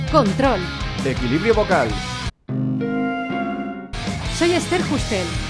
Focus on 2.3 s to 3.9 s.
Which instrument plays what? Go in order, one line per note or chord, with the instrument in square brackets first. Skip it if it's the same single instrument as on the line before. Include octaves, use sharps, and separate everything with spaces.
[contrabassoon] G#1 [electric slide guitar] C3
[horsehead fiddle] C4 F5 [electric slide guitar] A#4
[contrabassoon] C#2 [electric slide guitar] G3 F#4